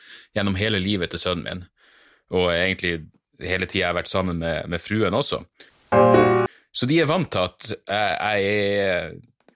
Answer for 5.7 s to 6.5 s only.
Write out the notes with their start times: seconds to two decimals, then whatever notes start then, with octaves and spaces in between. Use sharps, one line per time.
5.92 A#2 G3 C5
6.14 F#4